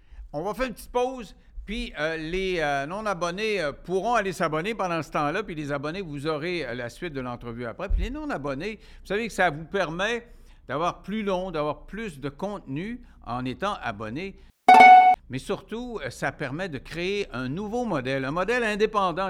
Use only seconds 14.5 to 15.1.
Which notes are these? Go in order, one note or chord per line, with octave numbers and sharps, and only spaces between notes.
F#5
A5
F#5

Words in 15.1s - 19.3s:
mais surtout, euh, ça permet de créer un nouveau modèle, un modèle indépendant.